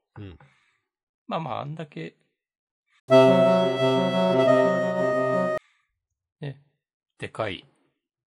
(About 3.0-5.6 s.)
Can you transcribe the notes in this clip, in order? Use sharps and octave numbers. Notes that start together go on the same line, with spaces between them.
C3 E5
F#3
F#3
C3
C3
F#3
F#3
C3
E5
C3 D#5
F#3
F#3
C3
C3
F#3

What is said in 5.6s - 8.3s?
ね、でかい、